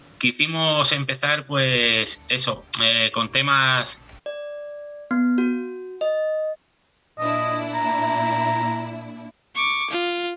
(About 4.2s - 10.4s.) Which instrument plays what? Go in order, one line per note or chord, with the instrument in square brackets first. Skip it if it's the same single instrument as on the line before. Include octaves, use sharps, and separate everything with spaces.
[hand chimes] D5
B3
F#4
D#5
[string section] A#2 D4 E4 [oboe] D#5
[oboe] A#5
[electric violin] C#6 D6
F4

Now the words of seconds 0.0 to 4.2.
Quisimos empezar, pues, eso, eh, con temas